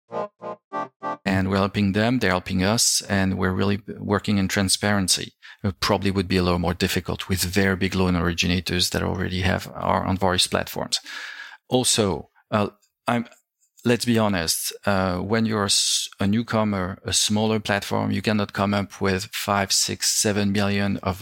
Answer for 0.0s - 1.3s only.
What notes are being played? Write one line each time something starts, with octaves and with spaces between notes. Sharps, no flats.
A#2 F3 G#3
A#2 F3 G#3
C3 F3 A3 D4 G4
C3 F3 A3 D4 G4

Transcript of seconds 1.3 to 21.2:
and we're helping them, they're helping us, and we're really working in transparency. It probably would be a little more difficult with very big loan originators that already have are on various platforms. Also, uh, I'm let's be honest, uh, when you're a newcomer, a smaller platform, you cannot come up with five, six, seven million of